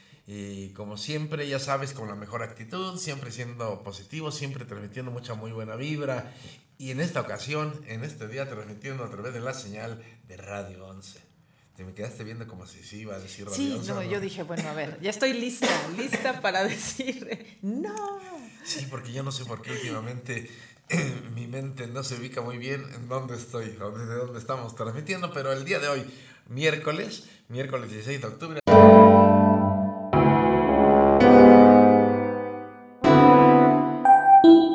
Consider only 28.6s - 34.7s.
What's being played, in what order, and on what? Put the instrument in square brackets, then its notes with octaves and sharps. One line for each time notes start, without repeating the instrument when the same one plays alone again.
[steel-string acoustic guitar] G2 G3 A3
[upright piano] D2 [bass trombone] E3
[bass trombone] C#2
[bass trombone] G#2 [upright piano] B3 G4
[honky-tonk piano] D3 [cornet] B3 [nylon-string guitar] C4 E4 F#4
[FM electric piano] G5
E4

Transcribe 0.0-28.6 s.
Y como siempre, ya sabes, con la mejor actitud, siempre siendo positivo, siempre transmitiendo mucha muy buena vibra. Y en esta ocasión, en este día, transmitiendo a través de la señal de Radio 11. Te me quedaste viendo como si sí iba a decir Sí, 11. no, ¿o yo dije, bueno, a ver, ya estoy lista, lista para decir, no. Sí, porque yo no sé por qué últimamente mi mente no se ubica muy bien en dónde estoy, o desde dónde estamos transmitiendo, pero el día de hoy, miércoles, miércoles 16 de octubre,